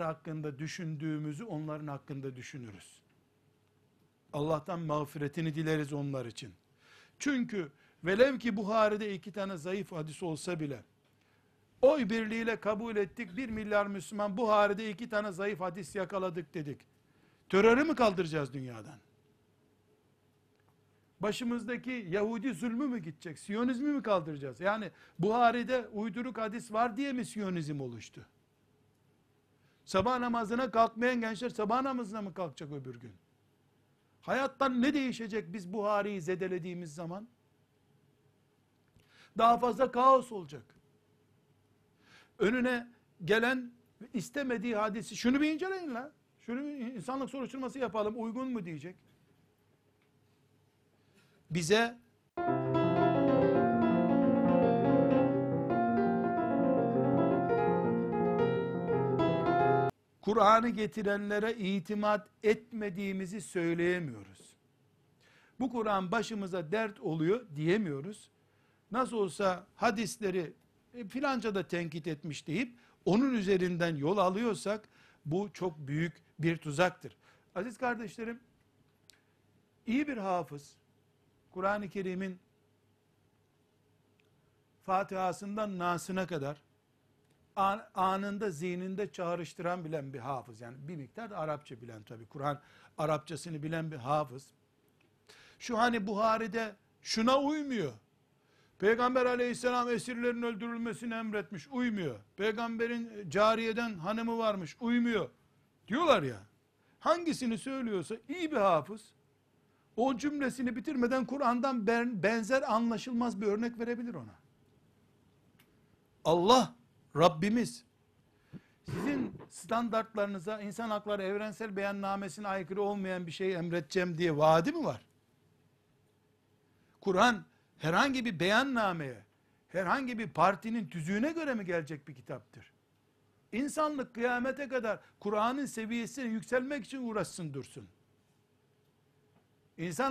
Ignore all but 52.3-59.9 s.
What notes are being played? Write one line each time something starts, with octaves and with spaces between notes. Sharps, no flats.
F4
C3 E4
C3
E4
F3
F4
C3 E4
C3 C#4
C4
E3
G4
A#2 F4
A#2
E4
F3
A#2 C#4
A#2 C4
C#4
F3 C4
C3 A#3
C3 C#4
C4
E3
C4
C3 C#4
C3
E3
A#2 F4
A#2
G4
F3
A#2 F4
A#2 E4
C#4
F3 C4
C3 A#3
C3 C4
C#4
F3 E4
C3 F4
C3 A#4
G#4
F3
A#2 A#4
A#2
G#4
F3
G#4
C3 A#4
C3
F3
A#4
C3 G#4
C3
E4
E3
E4
C3 F4
C3 G#4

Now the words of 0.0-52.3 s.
hakkında düşündüğümüzü onların hakkında düşünürüz. Allah'tan mağfiretini dileriz onlar için. Çünkü velev ki Buhari'de iki tane zayıf hadis olsa bile oy birliğiyle kabul ettik. Bir milyar Müslüman Buhari'de iki tane zayıf hadis yakaladık dedik. Terörü mü kaldıracağız dünyadan? Başımızdaki Yahudi zulmü mü gidecek? Siyonizmi mi kaldıracağız? Yani Buhari'de uyduruk hadis var diye mi Siyonizm oluştu? Sabah namazına kalkmayan gençler sabah namazına mı kalkacak öbür gün? Hayattan ne değişecek biz Buhari'yi zedelediğimiz zaman? Daha fazla kaos olacak. Önüne gelen istemediği hadisi şunu bir inceleyin la. Şunu bir insanlık soruşturması yapalım uygun mu diyecek. Bize